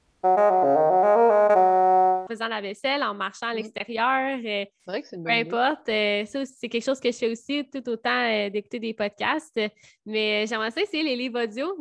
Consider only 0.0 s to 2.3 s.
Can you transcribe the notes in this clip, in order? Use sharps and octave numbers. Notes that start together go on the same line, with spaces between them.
F#3
G#3
F#3
C#3
D#3
F#3
G#3
A#3
G#3
G#3
F#3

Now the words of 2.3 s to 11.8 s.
faisant la vaisselle, en marchant à mm. l'extérieur. Euh, c'est vrai que c'est une Peu importe. Euh, ça, c'est quelque chose que je fais aussi tout autant d'écouter des podcasts. Mais j'aimerais ça essayer les livres audio.